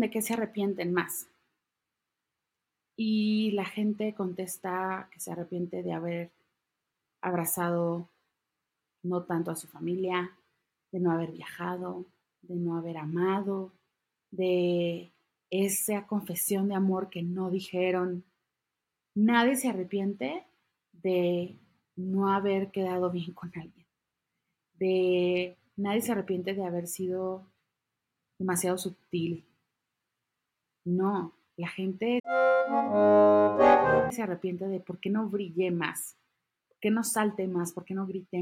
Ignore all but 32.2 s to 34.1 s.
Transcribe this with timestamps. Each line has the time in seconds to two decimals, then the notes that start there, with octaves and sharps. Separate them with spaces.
32.27 C4 F5
32.68 A#3 C#4
32.87 G#2 G#3
33.58 B3 D4 G4 G#4 C#5 D#5
33.82 D#2 B2 D#3 C5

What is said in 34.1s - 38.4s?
se arrepiente de por qué no brillé más, por qué no salté más, por qué no grité